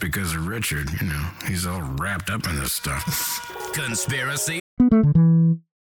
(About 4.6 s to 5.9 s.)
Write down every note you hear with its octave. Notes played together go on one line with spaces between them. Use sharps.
B3
A3
D3
E3